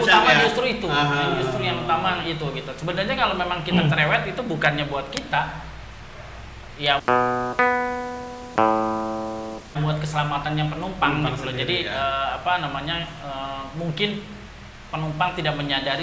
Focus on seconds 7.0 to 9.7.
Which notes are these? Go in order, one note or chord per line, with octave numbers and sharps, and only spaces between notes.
B2
B3
A2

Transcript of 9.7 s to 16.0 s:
buat keselamatannya penumpang Penumpang gitu loh. sendiri, jadi ya. eh, apa namanya eh, mungkin penumpang tidak menyadari